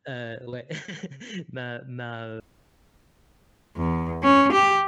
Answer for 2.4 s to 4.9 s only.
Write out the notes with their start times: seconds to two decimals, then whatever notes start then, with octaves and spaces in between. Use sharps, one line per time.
3.77 E2
4.23 C#4
4.52 G4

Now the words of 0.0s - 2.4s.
Euh, ouais. ma,